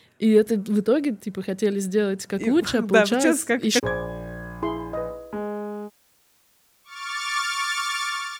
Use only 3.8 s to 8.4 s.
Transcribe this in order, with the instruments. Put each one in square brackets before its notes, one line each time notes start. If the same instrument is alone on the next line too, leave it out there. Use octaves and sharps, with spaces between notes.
[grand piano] A#1 G#6 [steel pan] G#4 C5 D6
[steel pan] E4 G#4 C6
B4 D#5
[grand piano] G#3
[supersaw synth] C#6 D6 F6 A6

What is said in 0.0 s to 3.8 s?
И это в итоге, типа, хотели сделать как И- лучше, а да, получалось как, еще